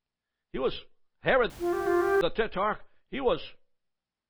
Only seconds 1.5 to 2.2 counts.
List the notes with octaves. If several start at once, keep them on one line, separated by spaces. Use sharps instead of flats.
F4
G4
F4
G4